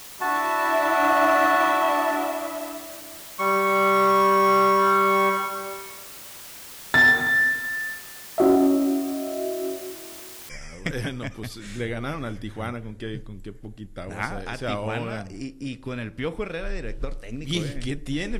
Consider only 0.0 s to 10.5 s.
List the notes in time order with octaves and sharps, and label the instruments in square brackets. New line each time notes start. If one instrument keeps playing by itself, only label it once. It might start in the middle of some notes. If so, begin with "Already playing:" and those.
[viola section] D4 E4 E5 [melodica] F#4 A5
[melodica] G3 C#6
[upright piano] A6
[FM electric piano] C#4 E4 F#4 D#5 E5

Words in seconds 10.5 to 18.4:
bueno, pues le ganaron al Tijuana con qué, con qué poquita ah, a Tijuana y, y, con el Piojo Herrera, director técnico. ¿Y eh. qué tiene?